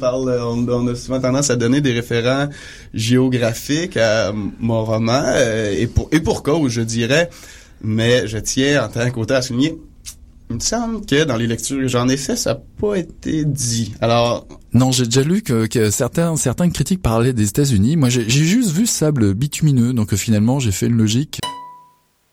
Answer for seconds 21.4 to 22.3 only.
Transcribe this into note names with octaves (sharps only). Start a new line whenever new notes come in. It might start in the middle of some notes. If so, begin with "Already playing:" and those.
B5